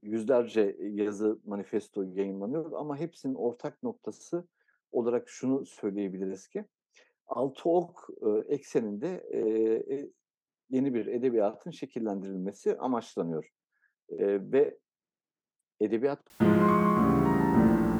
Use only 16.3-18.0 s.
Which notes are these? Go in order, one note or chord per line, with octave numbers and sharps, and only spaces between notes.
G#2 F3 G#3
C6
C#6
D2 C#3 E3 G3
A#5
A5
A#1 A2 F3 A3 D4